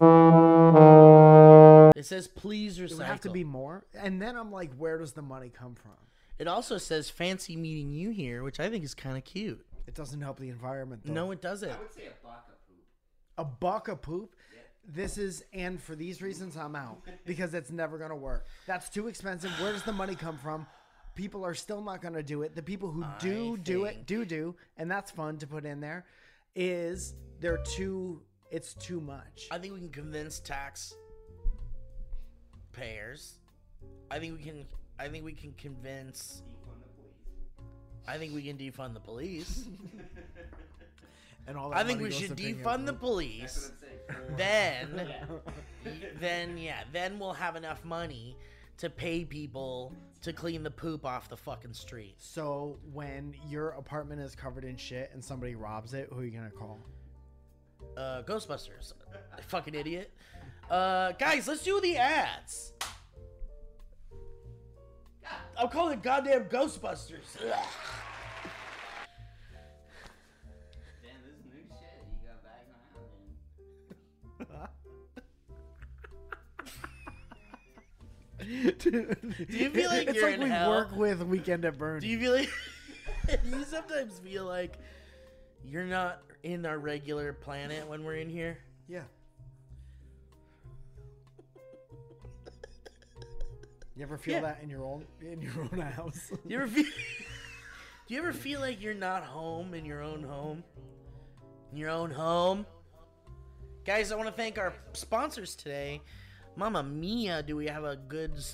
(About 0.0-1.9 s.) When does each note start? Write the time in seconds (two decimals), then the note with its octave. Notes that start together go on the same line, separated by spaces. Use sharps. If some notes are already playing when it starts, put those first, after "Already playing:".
Already playing: E3
0.32 E3
0.73 D#3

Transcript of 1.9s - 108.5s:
It says please recycle. It would have to be more, and then I'm like, where does the money come from? It also says fancy meeting you here, which I think is kind of cute. It doesn't help the environment. Though. No, it doesn't. I would say a buck of poop. a buck of poop. Yeah. This is, and for these reasons, I'm out because it's never gonna work. That's too expensive. Where does the money come from? People are still not gonna do it. The people who do do it do do, and that's fun to put in there. Is they're too? It's too much. I think we can convince tax payers. I think we can. I think we can convince. Defund the police. I think we can defund the police. And all I think we should defund the That's police. what I'm. For- Then, Yeah. then yeah, then we'll have enough money to pay people to clean the poop off the fucking street. So when your apartment is covered in shit and somebody robs it, who are you gonna call? Uh, Ghostbusters, fucking idiot. Uh, guys, let's do the ads. I'm calling it goddamn Ghostbusters. Ugh. Damn, this new shit. You got bags on out, Do you feel like it's you're like in we hell? work with Weekend at Burn? Do you feel like do you sometimes feel like you're not in our regular planet when we're in here? Yeah. You ever feel Yeah. that in your own in your own house? Do you ever feel Do you ever feel like you're not home in your own home? In your own home? Guys, I want to thank our sponsors today. Mama Mia, do we have a good